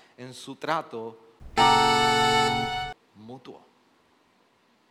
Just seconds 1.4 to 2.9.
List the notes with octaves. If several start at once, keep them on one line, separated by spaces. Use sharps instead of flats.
A#2 C#3 A4 F#5 G5 A#5 D6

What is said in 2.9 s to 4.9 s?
mutuo.